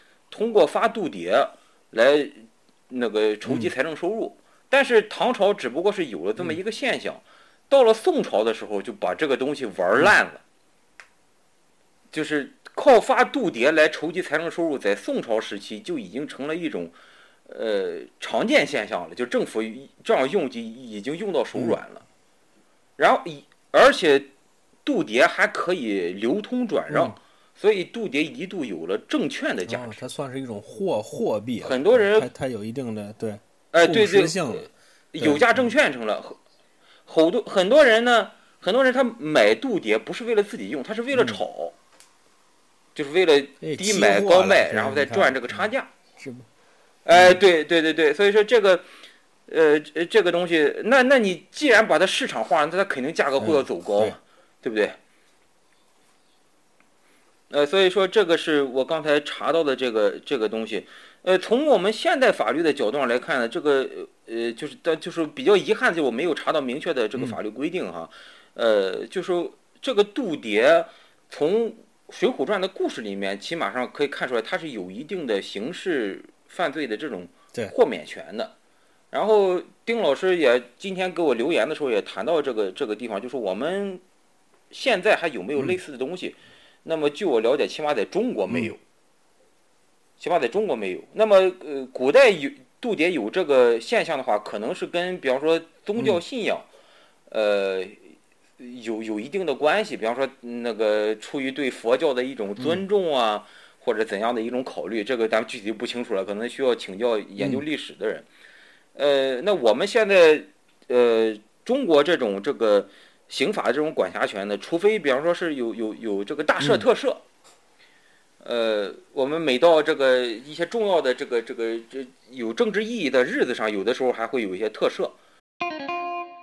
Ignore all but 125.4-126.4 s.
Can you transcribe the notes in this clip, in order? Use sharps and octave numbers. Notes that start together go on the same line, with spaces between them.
F4
D#4
C#4
F4